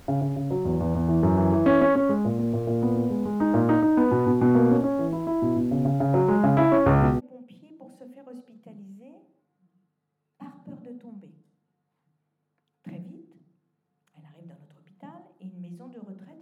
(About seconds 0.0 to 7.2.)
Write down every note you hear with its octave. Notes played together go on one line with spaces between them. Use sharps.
C#3
C#3
C#3
F#3
E2
E2
E2
E3
F#2
E3
E3
C#4
C#4
C#4
G#3
A#2
A#3
A#2
A#2
B3
B3
G#3
G#3
D#4
A#2
D#4
D#4
B3
B2
B2
B2
A#3
C#4
C#4
E3
E4
E4
B2
B2
C#3
C#3
C#3
F#3
G#3
C#3
E4
C#4
C#2
B2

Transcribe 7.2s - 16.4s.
pompiers pour se faire hospitaliser par peur de tomber. Très vite, elle arrive dans notre hôpital et une maison de retraite